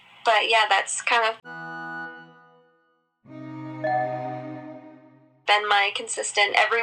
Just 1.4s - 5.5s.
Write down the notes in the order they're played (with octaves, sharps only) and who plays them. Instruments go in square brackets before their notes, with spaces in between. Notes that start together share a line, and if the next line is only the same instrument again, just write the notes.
[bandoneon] E3 B3 F#6
[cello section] C3 D#4
[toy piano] D#5 F#5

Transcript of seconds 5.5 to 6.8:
been my consistent. Every